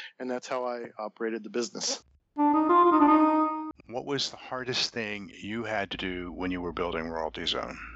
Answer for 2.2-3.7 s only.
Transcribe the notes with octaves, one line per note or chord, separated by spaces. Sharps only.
D4
D#4
F4
F4
D#4
D4
D#4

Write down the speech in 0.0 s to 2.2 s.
And that's how I operated the business.